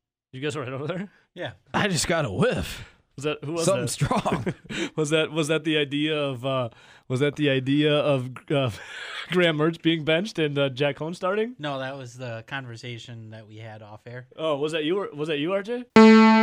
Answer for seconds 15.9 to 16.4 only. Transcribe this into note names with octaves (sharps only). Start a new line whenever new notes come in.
A3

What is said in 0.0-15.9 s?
You guys right over there? Yeah. I just got a whiff. Was that who was Something that? strong. Was that was that the idea of uh, was that the idea of uh, Graham Mertz being benched and uh, Jack Coan starting? No, that was the conversation that we had off air. Oh, was that you? Was that you, RJ?